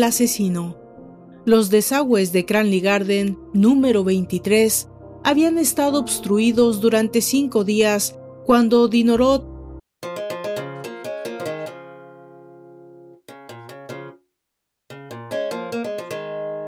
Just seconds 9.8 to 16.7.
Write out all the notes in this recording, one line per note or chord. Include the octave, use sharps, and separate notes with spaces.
F3
G#3
F3
G#3
C#3 F3
F3 A#3
G#3 C#4
F3 A#3
F3
D#3 G#3
C#3 F3
C#3
A#2
C#3
C#3 F3
C#3
A#2
G#3 C#4
F3 A#3
A#3
G#3
F3
D#3 G#3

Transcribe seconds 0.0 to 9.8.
asesino. Los desagües de Cranley Garden, número 23, habían estado obstruidos durante cinco días cuando Dinorot